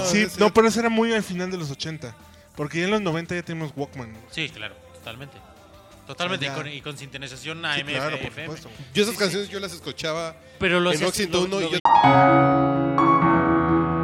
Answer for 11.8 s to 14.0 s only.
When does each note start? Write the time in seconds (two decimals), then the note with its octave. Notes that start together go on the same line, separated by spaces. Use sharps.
11.85 A#5
11.95 G#5
12.04 C#3 F#5
12.27 E3
12.51 E3
12.75 E3
12.98 E3 C#6
13.22 E2
13.45 E3
13.69 E3